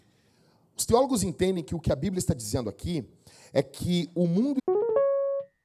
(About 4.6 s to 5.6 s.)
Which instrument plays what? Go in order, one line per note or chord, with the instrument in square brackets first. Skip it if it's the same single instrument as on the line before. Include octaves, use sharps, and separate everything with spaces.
[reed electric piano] F#4
G#4
A#4
A4
C#5